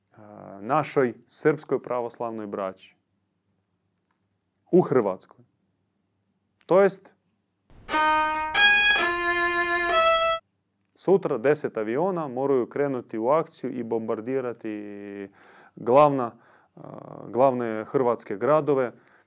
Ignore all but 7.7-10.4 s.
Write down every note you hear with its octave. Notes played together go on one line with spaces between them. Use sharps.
D#4
G#5
F4
E5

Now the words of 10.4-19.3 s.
sutra deset aviona moraju krenuti u akciju i bombardirati glavna, glavne hrvatske gradove,